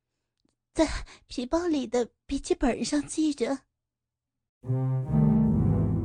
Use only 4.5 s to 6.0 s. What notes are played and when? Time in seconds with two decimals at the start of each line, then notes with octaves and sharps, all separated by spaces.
4.69 C3
5.06 C2 D#3 G3 A3
5.47 G#1 E2 C3 E3